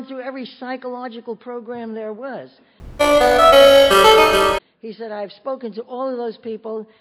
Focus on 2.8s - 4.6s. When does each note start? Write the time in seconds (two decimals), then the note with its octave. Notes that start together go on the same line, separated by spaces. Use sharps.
3.00 D4
3.20 B3
3.38 E5
3.53 C#4
3.91 G3
4.04 A4
4.18 D#4
4.33 G3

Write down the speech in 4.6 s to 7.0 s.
He said, I've spoken to all of those people,